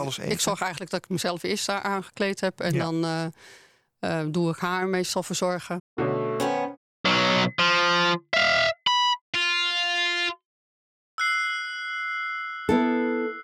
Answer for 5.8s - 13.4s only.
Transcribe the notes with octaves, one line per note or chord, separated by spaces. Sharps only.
B2 D3 A3 C#4
D#3 B3 C#4 C5
B1 F#3
F3
E5 F5
B5
F4
E6 F#6 C7
B3 E4 A4